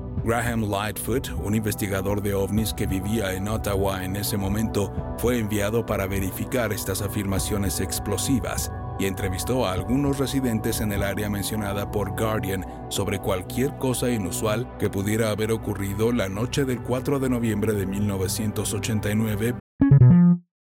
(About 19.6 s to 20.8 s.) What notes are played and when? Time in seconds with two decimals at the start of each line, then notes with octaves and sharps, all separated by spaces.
19.81 C#4
19.91 C#3
20.01 B2
20.10 F3